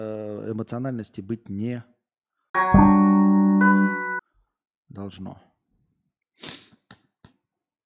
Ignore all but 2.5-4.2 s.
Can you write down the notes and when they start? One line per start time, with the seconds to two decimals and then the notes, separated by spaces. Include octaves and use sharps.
2.54 F#3 G#5 A#5
2.74 G3 D4
3.61 B4